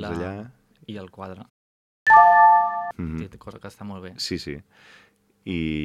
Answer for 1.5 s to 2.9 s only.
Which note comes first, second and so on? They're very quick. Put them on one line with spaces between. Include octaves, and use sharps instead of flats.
A6 A5 D6 F5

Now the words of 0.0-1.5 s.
la, allà. i el quadre,